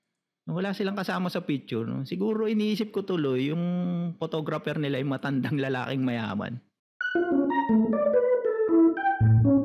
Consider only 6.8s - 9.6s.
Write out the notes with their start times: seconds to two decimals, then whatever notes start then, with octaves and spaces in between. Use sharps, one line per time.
7.01 F#6
7.15 F4
7.32 C#4
7.50 A#5
7.69 A3
7.93 D5
8.13 B4
8.45 A4
8.69 E4
8.97 G5
9.21 A2
9.45 C#4